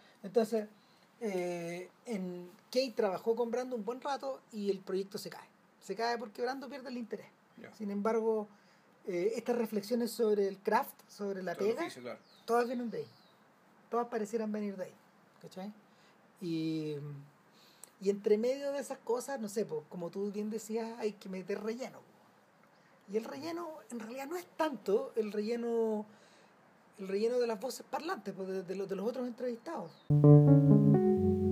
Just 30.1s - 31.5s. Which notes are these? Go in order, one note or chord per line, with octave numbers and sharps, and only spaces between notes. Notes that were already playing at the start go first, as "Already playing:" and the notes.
Already playing: D3
D3
C#4
G#3
F#4
F#2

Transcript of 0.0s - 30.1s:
Entonces, eh, en Kate trabajó con Brando un buen rato y el proyecto se cae. Se cae porque Brando pierde el interés. Sin embargo, eh, estas reflexiones sobre el craft, sobre la pega, claro. todas vienen de ahí. Todas parecieran venir de ahí. ¿Cachai? Y, y entre medio de esas cosas, no sé, pues, como tú bien decías, hay que meter relleno. Y el relleno, en realidad, no es tanto el relleno el relleno de las voces parlantes pues, de, de los, de los otros entrevistados.